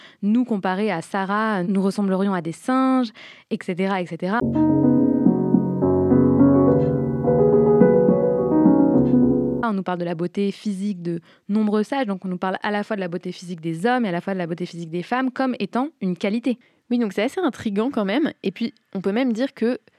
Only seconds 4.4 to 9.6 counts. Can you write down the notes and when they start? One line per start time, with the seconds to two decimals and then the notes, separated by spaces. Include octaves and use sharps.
4.41 F#1
4.55 D#4
4.69 C#3
4.83 B3
4.98 C#3
5.26 F#3
5.54 F#3
5.82 F#2
6.10 C#3 B3
6.39 C#3 C#4
6.54 F#4
6.67 D#2 B4
6.95 D#2
7.24 D#2 B4
7.39 G#4
7.52 D#2 G#4
7.66 G#4
7.80 F#3 B4
7.94 B4
8.08 F#3 C#5
8.22 B4
8.36 D#2 F#4
8.51 D#4
8.65 F#3 C#4
8.79 C#4
8.94 C#2 B3
9.13 B3
9.22 C#2
9.31 B3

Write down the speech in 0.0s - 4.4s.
nous, comparés à Sarah, nous ressemblerions à des singes, etc., etc.